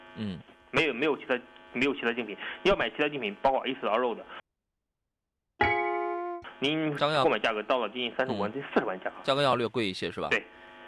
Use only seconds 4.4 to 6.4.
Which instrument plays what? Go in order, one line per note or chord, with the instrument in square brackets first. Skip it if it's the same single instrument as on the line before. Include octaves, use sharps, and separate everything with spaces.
[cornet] F4 [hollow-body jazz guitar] G#4 [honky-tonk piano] B6 C#7